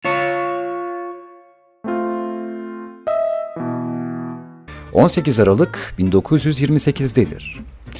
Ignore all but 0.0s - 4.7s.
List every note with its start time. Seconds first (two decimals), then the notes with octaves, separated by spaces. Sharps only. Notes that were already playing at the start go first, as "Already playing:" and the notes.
0.05 F4 C#5
1.84 A3 C4 F4
3.07 D#5 E5
3.56 B2 E3